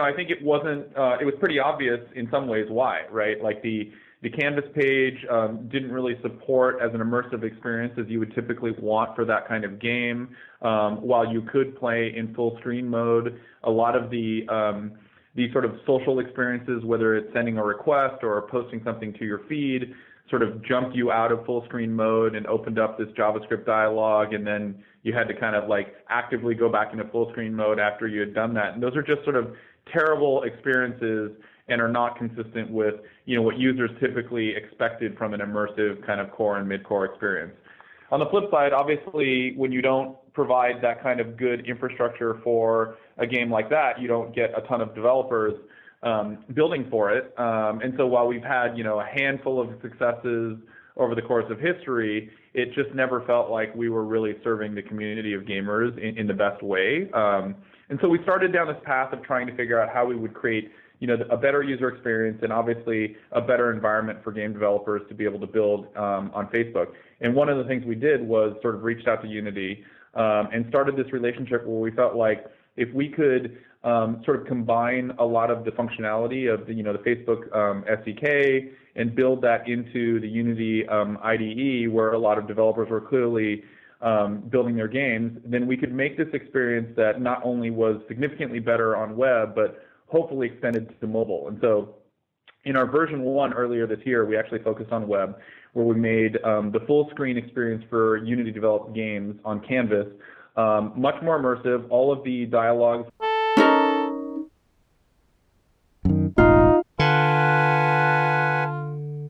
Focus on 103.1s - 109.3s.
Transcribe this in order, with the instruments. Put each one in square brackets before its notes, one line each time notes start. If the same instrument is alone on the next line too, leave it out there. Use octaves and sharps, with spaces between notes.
[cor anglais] A4
[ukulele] C#4 D#4 A#4
[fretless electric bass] F#2 D#3
[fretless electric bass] E1 A1 [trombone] D#4 [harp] F4
[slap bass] D3 [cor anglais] F4 [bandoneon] B4 F#5 G#5 [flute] A5